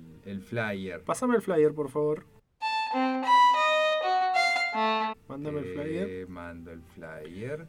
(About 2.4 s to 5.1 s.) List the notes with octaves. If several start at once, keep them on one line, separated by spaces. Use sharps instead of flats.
A5
C4
B5
D#5
F#4
F5
A3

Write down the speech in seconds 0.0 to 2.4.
el flyer. Pásame el flyer, por favor.